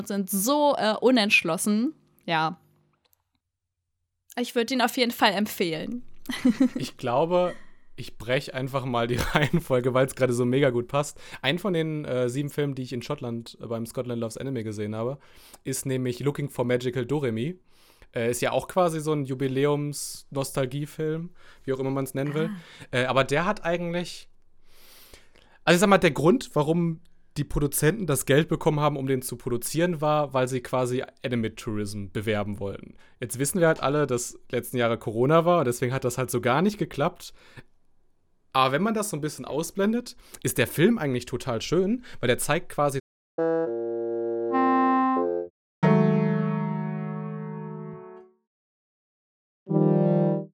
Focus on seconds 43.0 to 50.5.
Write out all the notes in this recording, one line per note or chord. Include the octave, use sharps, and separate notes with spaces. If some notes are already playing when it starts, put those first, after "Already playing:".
E3
A#2
C4
F2
D#3 F#3 G#3 A3
D#3 F3 G3